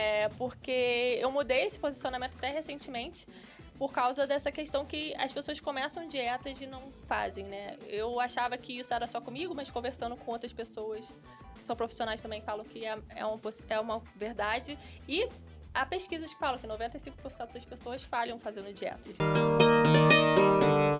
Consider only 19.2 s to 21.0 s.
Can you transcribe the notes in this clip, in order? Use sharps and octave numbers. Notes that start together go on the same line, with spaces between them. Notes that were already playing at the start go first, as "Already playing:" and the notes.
Already playing: D#3 G3 F5
A#3
A#3 D#5
D#3
D5
D#3 D#5
G3
D3